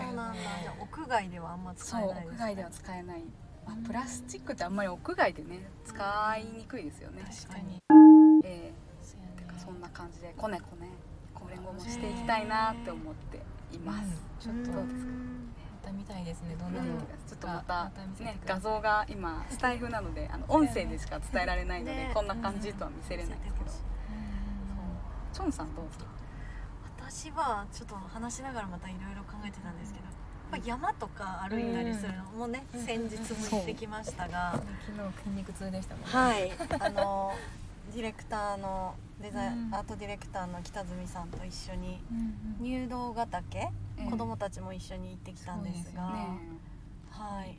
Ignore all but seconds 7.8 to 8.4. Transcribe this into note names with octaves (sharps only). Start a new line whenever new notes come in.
D#4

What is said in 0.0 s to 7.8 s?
そうなんだ。じゃあ屋外ではあんま使えないです屋外では使えない、まあ、プラスチックってあんまり屋外でね使いにくいですよね。確かに。